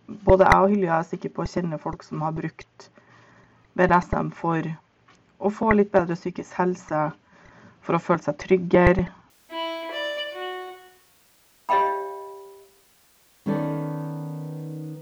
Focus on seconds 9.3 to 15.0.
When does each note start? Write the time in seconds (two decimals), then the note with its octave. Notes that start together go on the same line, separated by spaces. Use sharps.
9.51 E4
9.92 D5
10.32 F#4
11.69 G4 C#5 D#5 F5 G5 B5
13.46 D#3 B3 C#4 D#4 A4 D5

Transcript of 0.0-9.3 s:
både jeg og Hylja er sikre på å kjenne folk som har brukt BDSM for å få litt bedre psykisk helse, for å føle seg tryggere,